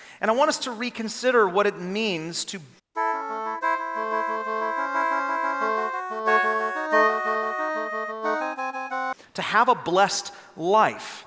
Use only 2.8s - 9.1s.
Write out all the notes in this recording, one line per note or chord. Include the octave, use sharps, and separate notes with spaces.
E4 A4
C#4
A3
E4
E4 C5
E4
A3
E4
A3
A3
E4
C#4
E4
C#4
E4
C#4
A3
F#4
F#4
A3
F#4 C#5
A3
F#4
D#4
A3 D#5
F#4
A3
F#4
D#4
A3
A3
A3
D#4 F#5
C4 G#5
C4 G#5
C4 G#5
C4 F#5